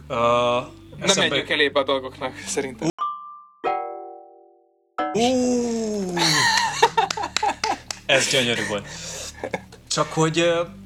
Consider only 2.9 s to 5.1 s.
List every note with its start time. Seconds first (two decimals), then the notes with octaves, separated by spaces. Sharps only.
2.99 C6 D6
3.64 F4 G4 A#4 D5 F#5 G5
4.98 D#4 C#5 D5 F#5 B5 E6